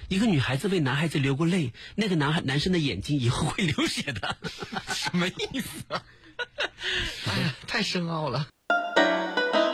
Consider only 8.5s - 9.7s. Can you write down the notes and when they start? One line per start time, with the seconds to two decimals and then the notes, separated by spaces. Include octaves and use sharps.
8.70 F5
8.96 F#3 D4 E4 G5 A#5
9.37 B4
9.53 C4 D#4 E4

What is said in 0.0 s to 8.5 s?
一个女孩子为男孩子流过泪，那个男孩男生的眼睛以后会流血的。什么意思？哎呀，太深奥了。